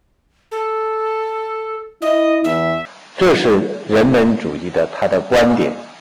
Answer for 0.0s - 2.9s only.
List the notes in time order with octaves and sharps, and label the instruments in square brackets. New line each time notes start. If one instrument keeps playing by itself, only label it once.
[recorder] A4
[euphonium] E4 [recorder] D#5
[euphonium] E2 [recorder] E5